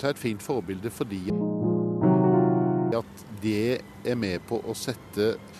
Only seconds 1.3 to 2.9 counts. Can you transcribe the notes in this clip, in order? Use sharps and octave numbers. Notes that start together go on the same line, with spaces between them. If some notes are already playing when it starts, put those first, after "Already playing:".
Already playing: A#2 F3 G#3
D#4
A#2 F3 G#3
C3 D#3 F#3
F#4
F4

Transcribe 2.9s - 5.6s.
at det er med på å sette